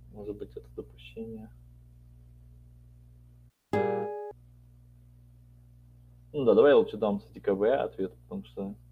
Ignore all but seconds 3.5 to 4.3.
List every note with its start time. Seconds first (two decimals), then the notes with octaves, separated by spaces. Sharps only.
3.73 A#2 G3 G#4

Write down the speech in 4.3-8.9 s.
Ну да, давай я лучше дам с декабря ответ, потому что